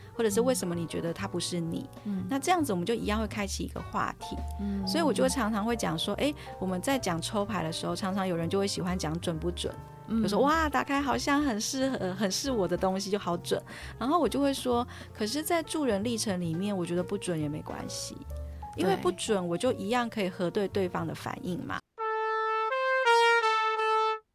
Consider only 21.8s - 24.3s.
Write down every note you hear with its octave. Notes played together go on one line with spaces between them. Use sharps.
A4
C5
A#4
A4
A4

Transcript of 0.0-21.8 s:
或者是为什么你觉得他不是你，嗯，那这样子我们就一样会开启一个话题，嗯，所以我就会常常会讲说，哎，我们在讲抽牌的时候，常常有人就会喜欢讲准不准，嗯，就说哇，打开好像很适合，很是我的东西就好准，然后我就会说，可是，在助人历程里面，我觉得不准也没关系。因为不准，我就一样可以核对对方的反应嘛。